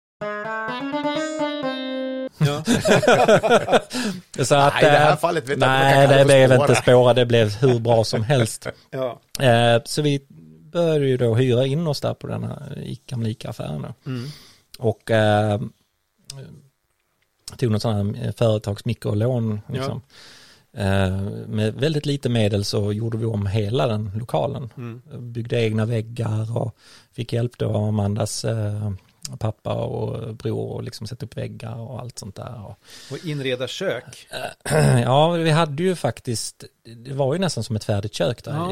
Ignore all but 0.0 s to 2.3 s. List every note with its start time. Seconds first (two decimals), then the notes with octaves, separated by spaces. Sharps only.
0.21 G#3
0.45 A3
0.68 B3
0.80 C#4
0.92 D4
1.03 D4
1.15 D#4
1.39 D4
1.63 C4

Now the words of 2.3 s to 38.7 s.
Ja. Så att, Nej, i det här eh, fallet vet jag inte Nej, det blev inte spåra, det blev hur bra som helst. ja. Eh, Så vi började ju då hyra in oss där på den här gamla ICA-affären. Mm. Och eh, tog något sånt här företagsmikrolån liksom. Eh, med väldigt lite medel så gjorde vi om hela den lokalen. Mm. Byggde egna väggar och fick hjälp då av Amandas eh, pappa och bror och liksom sätta upp väggar och allt sånt där. Och, Och inreda kök. Ja, vi hade ju faktiskt, det var ju nästan som ett färdigt kök där Ja,